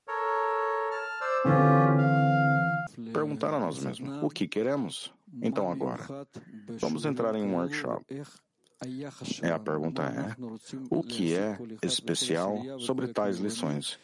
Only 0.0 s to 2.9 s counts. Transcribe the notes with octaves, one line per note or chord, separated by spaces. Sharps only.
A4 A#4 C#5
A5 F6
C5 D5 E6
D3 E3 C4 C#4 F4 G4
F5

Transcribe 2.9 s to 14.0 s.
perguntar a nós mesmos: o que queremos? Então agora, vamos entrar em um workshop. É, a pergunta é: o que é especial sobre tais lições?